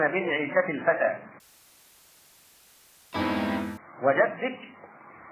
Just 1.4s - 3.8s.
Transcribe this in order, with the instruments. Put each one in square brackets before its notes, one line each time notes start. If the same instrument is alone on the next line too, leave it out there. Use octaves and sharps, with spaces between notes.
[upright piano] F2 G#2 E3 [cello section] G#3 D#4 [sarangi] B3 [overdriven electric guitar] C4 E4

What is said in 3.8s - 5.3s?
وجدك